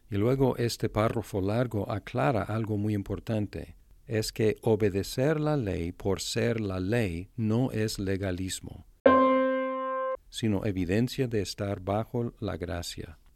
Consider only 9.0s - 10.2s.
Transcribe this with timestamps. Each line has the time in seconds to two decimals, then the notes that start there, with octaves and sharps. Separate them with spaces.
9.06 C4 C5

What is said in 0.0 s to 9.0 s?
Y luego este párrafo largo aclara algo muy importante. Es que obedecer la ley por ser la ley no es legalismo,